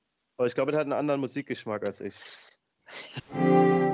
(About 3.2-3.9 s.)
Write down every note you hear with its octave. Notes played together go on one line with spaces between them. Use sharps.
D3 F3 C4 G4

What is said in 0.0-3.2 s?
Aber ich glaube, er hat einen anderen Musikgeschmack als ich.